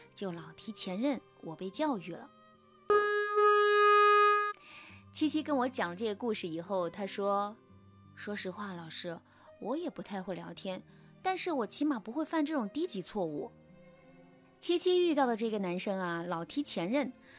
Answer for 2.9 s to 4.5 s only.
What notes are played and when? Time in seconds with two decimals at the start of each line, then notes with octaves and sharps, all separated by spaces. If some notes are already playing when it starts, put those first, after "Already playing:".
Already playing: G#4
3.37 G#4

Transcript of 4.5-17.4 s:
七七跟我讲了这个故事以后，他说：“说实话，老师，我也不太会聊天，但是我起码不会犯这种低级错误。”七七遇到的这个男生啊，老提前任，